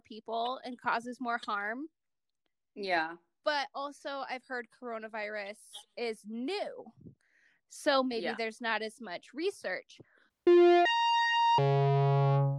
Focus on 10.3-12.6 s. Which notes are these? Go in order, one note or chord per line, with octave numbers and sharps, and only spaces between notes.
F4
A#5
C#3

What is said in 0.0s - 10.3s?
people and causes more harm yeah but also I've heard coronavirus is new. So maybe Yeah. there's not as much research.